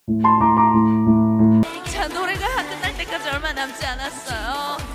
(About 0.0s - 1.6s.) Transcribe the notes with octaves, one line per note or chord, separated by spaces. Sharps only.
A2
A5 C6
A2 A#5 D6
A#5 D6
A2
A2
A2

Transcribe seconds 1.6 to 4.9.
자, 노래가 끝날 때까지 얼마 남지 않았어요.